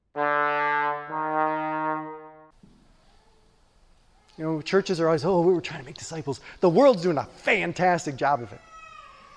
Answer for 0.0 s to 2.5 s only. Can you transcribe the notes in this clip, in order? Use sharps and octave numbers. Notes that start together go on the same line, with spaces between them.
D3
D#3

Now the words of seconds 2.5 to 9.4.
You know, churches are always, oh, we were trying to make disciples. The world's doing a fantastic job of it.